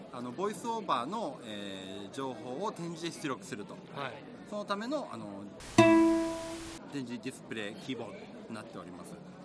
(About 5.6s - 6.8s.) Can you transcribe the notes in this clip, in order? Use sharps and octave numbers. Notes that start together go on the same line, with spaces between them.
E4